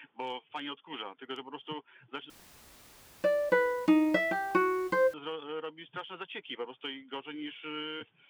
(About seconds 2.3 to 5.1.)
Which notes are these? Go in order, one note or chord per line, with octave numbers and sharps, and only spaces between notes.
D5
B4
D#4
E5
G4
F#4
C5